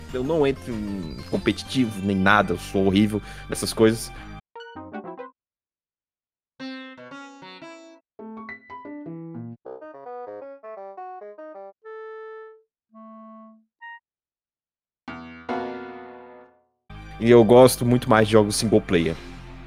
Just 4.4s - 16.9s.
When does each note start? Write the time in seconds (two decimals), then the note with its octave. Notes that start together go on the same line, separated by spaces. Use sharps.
4.55 A#4 F#6
4.75 F#2 C4 D#4
4.92 G#3 A3 D4 F#4 G4
5.04 F3 F#3 C4 E4
5.18 C4 B4 C5
6.60 C4
6.97 B2
7.11 C#4
7.42 F#3
7.62 E4
8.19 A3
8.37 C#6
8.49 B6
8.70 B5
8.85 D4
9.06 E3
9.34 A#2
9.65 C2
9.82 D#4
9.94 C#3
10.06 B3
10.27 G#2
10.42 C#4
10.63 A3
10.77 G3
10.98 F#4
11.21 G#3
11.38 D#4
11.55 G3
11.84 A4
12.92 A3
13.82 A#5
15.08 E2
15.49 F2 B2 A#3 B3 F#4 F5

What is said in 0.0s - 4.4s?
Eu não entro em competitivo nem nada, eu sou horrível nessas coisas.